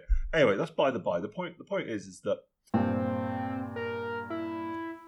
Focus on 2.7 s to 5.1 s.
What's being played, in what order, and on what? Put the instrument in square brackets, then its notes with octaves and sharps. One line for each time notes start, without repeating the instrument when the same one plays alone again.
[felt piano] G2 A#2 [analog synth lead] C4
[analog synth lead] A#4
E4